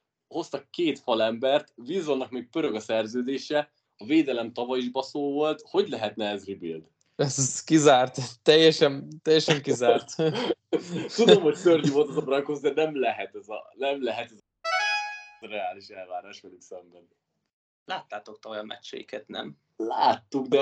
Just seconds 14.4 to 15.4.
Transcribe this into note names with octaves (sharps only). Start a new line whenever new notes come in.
E5
F#5
G#5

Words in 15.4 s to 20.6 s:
a reális elvárás velük szemben. Láttátok tavaly a meccseiket, nem? Láttuk, de...